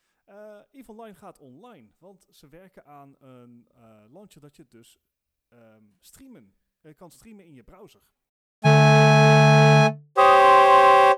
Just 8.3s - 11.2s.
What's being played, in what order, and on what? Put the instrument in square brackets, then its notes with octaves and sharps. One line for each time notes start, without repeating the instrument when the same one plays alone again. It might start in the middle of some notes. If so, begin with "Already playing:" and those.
[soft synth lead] D3 [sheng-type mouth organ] A3 G#5
[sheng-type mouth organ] G4 C5 C#5 [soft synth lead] D#6
[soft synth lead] C6